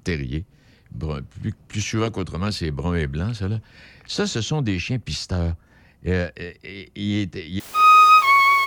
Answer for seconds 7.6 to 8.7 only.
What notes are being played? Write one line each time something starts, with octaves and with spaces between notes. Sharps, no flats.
D#6
C#6